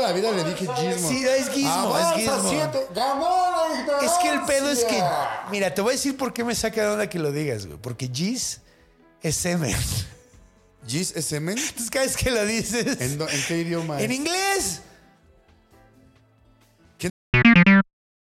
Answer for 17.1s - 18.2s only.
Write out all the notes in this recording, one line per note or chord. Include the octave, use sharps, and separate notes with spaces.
B2
A#3
F3
G3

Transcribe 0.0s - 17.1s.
la vida le dije Gizmo. Sí, es Gizmo, Avanza es Gizmo. siete. ¡Ganó la Es que el pedo es que. Mira, te voy a decir por qué me saca de onda que lo digas, güey. Porque Giz es semen. ¿Giz es semen? Entonces, cada vez que lo dices. ¿En, do- en qué idioma? En es? inglés. ¿Qué